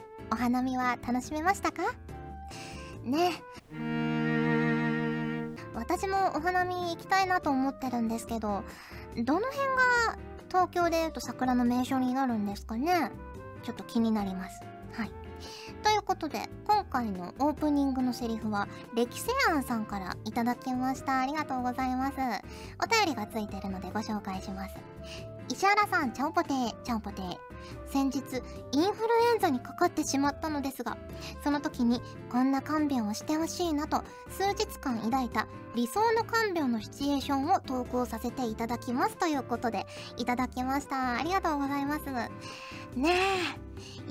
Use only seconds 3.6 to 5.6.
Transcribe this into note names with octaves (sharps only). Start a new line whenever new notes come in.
D#3 A#3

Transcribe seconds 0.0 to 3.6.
お花見は楽しめましたか？ねえ